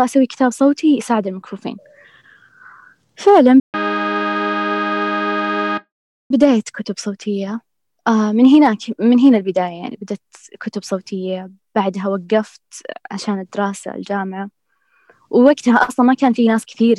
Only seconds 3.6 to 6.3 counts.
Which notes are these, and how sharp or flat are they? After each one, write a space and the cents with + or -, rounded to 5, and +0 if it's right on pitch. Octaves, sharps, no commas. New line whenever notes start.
G#3 -15 D#4 +0 G#4 -30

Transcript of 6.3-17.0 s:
بداية كتب صوتية. آه من هناك من هنا البداية يعني بدأت كتب صوتية. بعدها وقفت عشان الدراسة الجامعة. ووقتها أصلا ما كان في ناس كثير